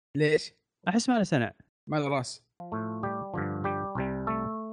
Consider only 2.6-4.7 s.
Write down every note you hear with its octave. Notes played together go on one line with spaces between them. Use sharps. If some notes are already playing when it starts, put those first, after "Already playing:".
Already playing: F3 F4
A2 A3
G3 G4
G2 D3 F3
G3 G4
C2 C3 G3
A3 A4